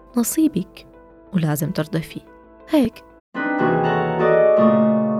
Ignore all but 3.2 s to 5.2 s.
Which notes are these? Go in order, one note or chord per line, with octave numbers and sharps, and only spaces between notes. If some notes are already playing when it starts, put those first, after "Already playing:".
C4 D4 D#4 B4
D#2 C3 E3 F#4 G#4 G#5
A4 C#5 F#5 A5 A#5
F#4 G#4 A4 D5 D#5
A#2 C#3 A3 C#6 D#6